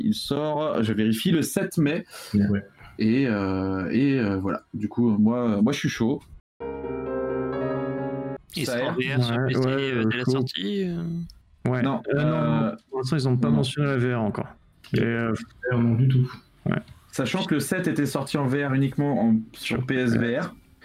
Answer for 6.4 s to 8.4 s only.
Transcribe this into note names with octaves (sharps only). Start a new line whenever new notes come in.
C#2 A#4
C3 A#4
C3 C5
C3 A#4
C#3 C#5
D#5
C#4 C#5
C#4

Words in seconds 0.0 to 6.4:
Il sort. Je vérifie le 7 mai. ouais. Et, euh, et euh, voilà. Du coup, moi, moi, je suis chaud.